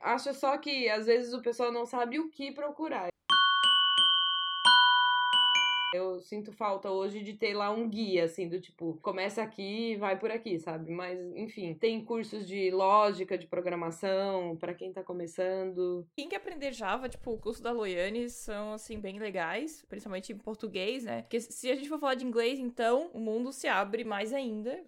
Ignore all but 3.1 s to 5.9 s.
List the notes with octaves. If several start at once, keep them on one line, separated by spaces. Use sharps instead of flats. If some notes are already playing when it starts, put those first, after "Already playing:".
C#6 F#6 G7
F#7
G7
B5 F#6 G7
F#7
D7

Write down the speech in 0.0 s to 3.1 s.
Acho só que às vezes o pessoal não sabe o que procurar.